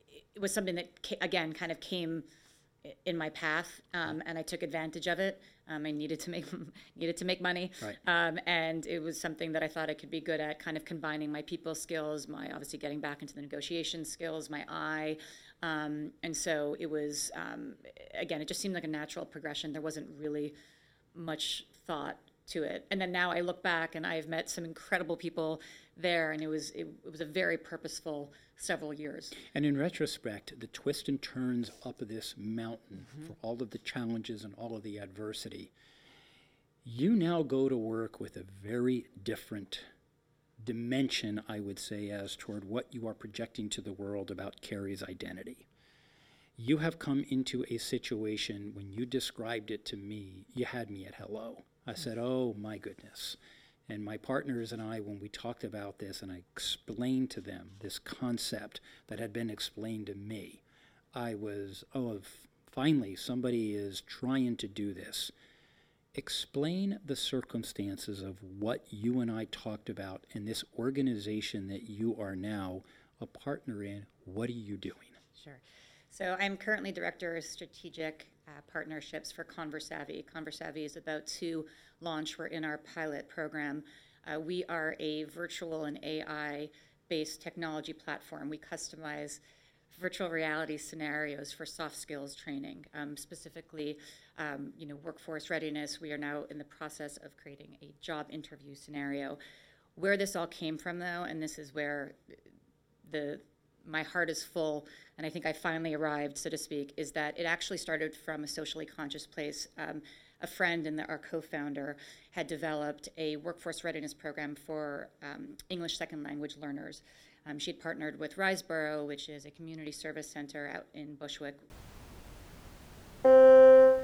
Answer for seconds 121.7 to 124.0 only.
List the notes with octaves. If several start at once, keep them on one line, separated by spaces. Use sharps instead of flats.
C4